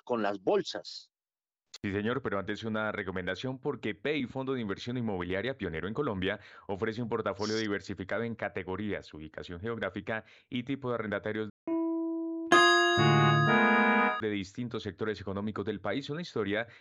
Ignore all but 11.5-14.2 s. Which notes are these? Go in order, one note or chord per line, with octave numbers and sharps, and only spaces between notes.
E4
F4 D#6 G#6
A2 D3 G#3 F#4
G#3 A3 B3 A#4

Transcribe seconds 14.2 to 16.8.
de distintos sectores económicos del país. Una historia